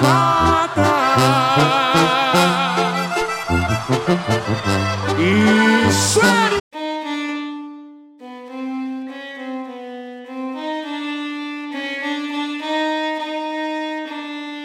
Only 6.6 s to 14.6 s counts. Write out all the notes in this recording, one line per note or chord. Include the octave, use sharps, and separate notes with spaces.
D#4
D4
B3
C4
C#4
C4
B3
C4
D#4
D4
C#4
D4
D4
D#4
D#4
D4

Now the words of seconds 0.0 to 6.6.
mata. Y suena